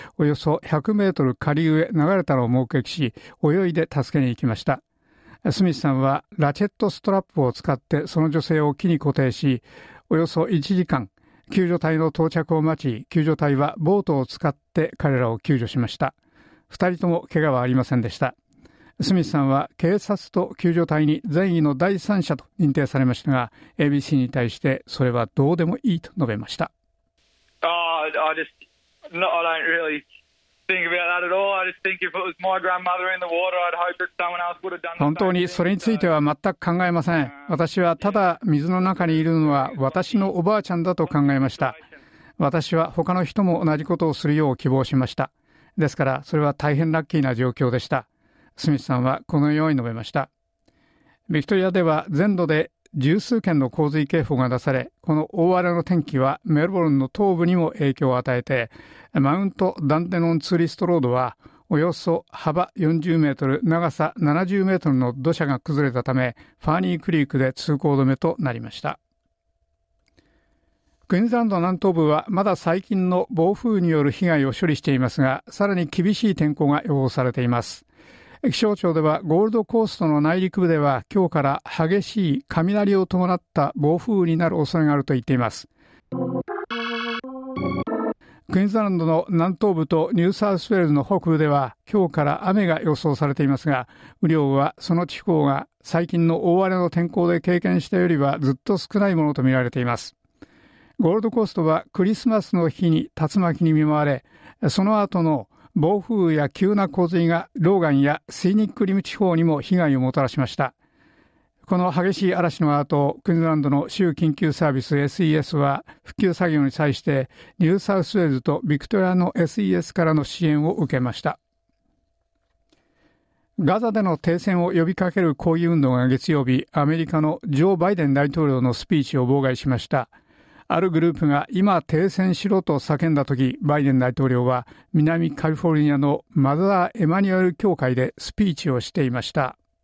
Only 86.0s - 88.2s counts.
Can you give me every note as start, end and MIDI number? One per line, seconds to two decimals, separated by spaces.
86.12 86.41 48
86.12 86.41 53
86.12 86.41 59
86.12 86.41 60
86.48 86.64 65
86.48 86.64 67
86.48 86.64 68
86.71 87.19 58
86.71 87.19 85
86.71 87.19 88
86.71 87.19 90
86.71 87.19 92
87.24 87.56 60
87.56 87.82 42
87.56 87.82 47
87.56 87.82 53
87.56 87.82 55
87.56 87.82 61
87.56 87.82 85
87.87 88.12 57
87.87 88.12 58
87.87 88.12 60
87.87 88.12 63
87.87 88.12 64
87.87 88.12 69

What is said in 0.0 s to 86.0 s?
およそ100メートル下流へ流れたのを目撃し、泳いで助けに行きました。スミスさんはラチェットストラップを使ってその女性を木に固定し、およそ1時間、救助隊の到着を待ち、救助隊はボートを使って彼らを救助しました。二人とも怪我はありませんでした。スミスさんは警察と救助隊に善意の第三者と認定されましたが、ABC に対してそれはどうでもいいと述べました。本当にそれについては全く考えません。私はただ水の中にいるのは私のおばあちゃんだと考えました。私は他の人も同じことをするよう希望しました。ですからそれは大変ラッキーな状況でした。スミスさんはこのように述べました。ビクトリアでは全土で十数件の洪水警報が出され、この大荒れの天気はメルボルンの東部にも影響を与えて、マウント・ダンテノンツーリストロードは、およそ幅40メートル、長さ70メートルの土砂が崩れたため、ファーニークリークで通行止めとなりました。クイーンズランド南東部はまだ最近の暴風による被害を処理していますが、さらに厳しい天候が予報されています。気象庁ではゴールドコーストの内陸部では今日から激しい雷を伴った暴風雨になる恐れがあると言っています。